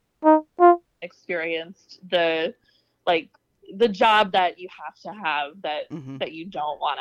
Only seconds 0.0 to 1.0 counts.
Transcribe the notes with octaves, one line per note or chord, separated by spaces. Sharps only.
D#4
F4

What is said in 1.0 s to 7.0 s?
experienced the like the job that you have to have that mm-hmm. that you don't want